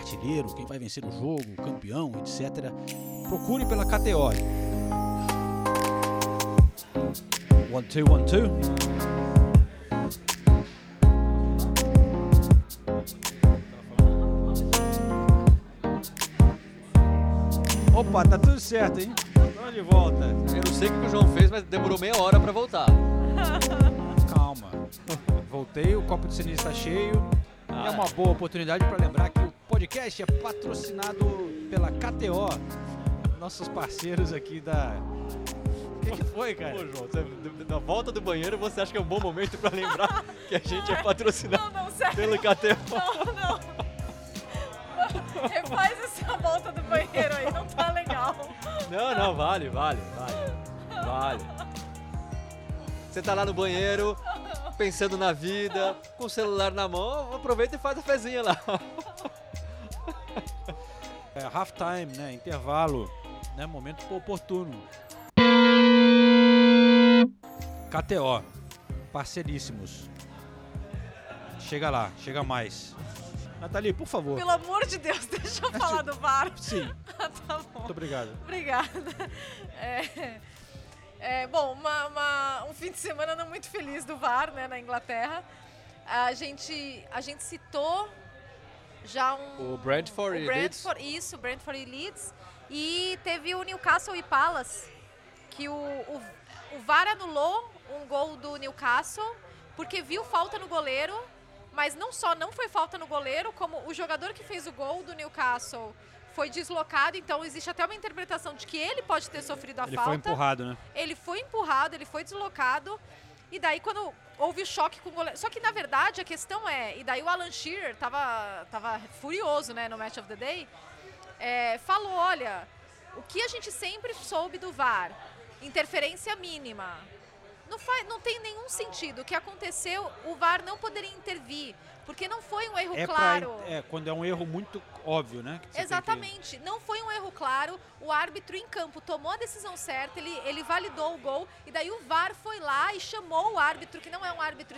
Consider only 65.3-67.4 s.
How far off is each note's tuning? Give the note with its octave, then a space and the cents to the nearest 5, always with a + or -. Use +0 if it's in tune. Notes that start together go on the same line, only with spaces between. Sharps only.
A#3 +15 B4 +15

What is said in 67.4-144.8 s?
KTO, parceiríssimos. Chega lá, chega mais. Nathalie, por favor. Pelo amor de Deus, deixa eu falar do VAR. Sim, tá bom. muito obrigado. Obrigada. É, é, bom, uma- uma- um fim de semana não muito feliz do VAR, né, na Inglaterra. A gente, a gente citou já um... O Brentford o e Leeds. Isso, Brentford e Leeds. E teve o Newcastle e Palace, que o, o, o VAR anulou um gol do Newcastle, porque viu falta no goleiro, mas não só não foi falta no goleiro, como o jogador que fez o gol do Newcastle foi deslocado, então existe até uma interpretação de que ele pode ter sofrido a Ele falta. foi empurrado, né? Ele foi empurrado, ele foi deslocado. E daí, quando houve o choque com o goleiro. Só que, na verdade, a questão é. E daí, o Alan Shearer tava, tava furioso, né, no Match of the Day. é, falou: olha, o que a gente sempre soube do VAR, interferência mínima. Não, faz, não tem nenhum sentido. O que aconteceu, o VAR não poderia intervir, porque não foi um erro É, pra- claro. é quando é um erro muito óbvio, né? tem que- Exatamente. Não foi um erro claro. O árbitro em campo tomou a decisão certa, ele, ele validou o gol. E daí o VAR foi lá e chamou o árbitro, que não é um árbitro